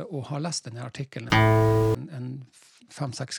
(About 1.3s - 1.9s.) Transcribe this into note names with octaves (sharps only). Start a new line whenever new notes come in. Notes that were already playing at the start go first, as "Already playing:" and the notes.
A2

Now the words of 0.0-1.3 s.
å ha lest denne artikkelen